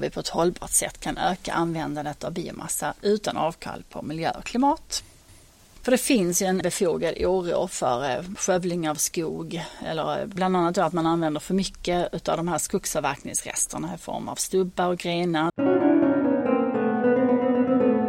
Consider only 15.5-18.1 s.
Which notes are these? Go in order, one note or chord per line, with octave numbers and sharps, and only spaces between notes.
C#4 D#4
F#4
F4
D4 E4
C#4 D#4
B3 C#4
A#3 C4
A3 B3
B3
C4
B3
C4
B3
C4
A3 B3